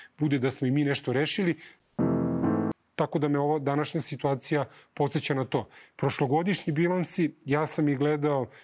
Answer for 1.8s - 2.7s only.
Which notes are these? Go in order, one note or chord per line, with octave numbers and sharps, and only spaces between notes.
F2 C3 E3 A3
G#2 E3 A3 C4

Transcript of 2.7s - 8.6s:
tako da me ova današnja situacija podsjeća na to. Prošlogodišnji bilansi, ja sam ih gledao,